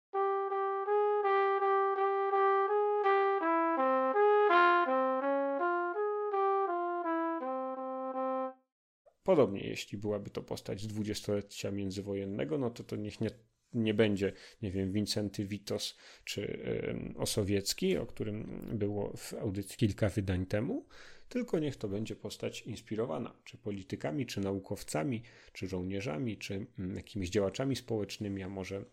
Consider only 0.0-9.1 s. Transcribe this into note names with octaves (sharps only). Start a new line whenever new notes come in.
G4
G4
G#4
G4
G4
G4
G4
G#4
G4
E4
C4
G#4
F4
C4
C#4
F4
G#4
G4
F4
E4
C4
C4
C4